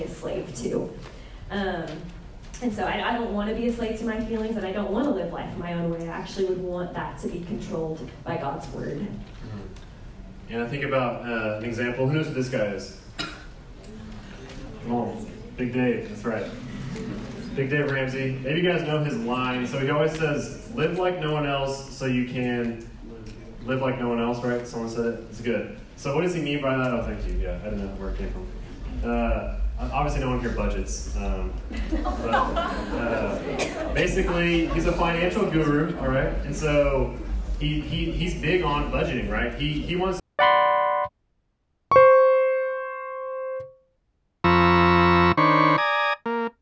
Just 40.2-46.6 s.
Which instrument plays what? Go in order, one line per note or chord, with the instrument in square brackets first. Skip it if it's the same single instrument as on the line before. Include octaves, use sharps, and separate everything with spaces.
[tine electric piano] D5 F#5 B5 C6
[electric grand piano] C5 C#6
[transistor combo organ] F2 F3 A#5 B5 C#6 E6
D#3 D4 C5 C#5 B5 C#6
D5 G#5 A#5 D#6
A#3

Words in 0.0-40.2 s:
a slave to. Um, and so I, I don't want to be a slave to my feelings and I don't want to live life my own way. I actually would want that to be controlled by God's word. And I think about uh, an example. Who knows who this guy is? Come on. Big Dave. That's right. Big Dave Ramsey. Maybe you guys know his line. So he always says, live like no one else so you can live like no one else, right? Someone said it. It's good. So what does he mean by that? Oh, thank you. Yeah, I didn't know where it came from. Uh, obviously, no one here budgets. Um, but, uh, basically, he's a financial guru, all right? And so he, he, he's big on budgeting, right? He, he wants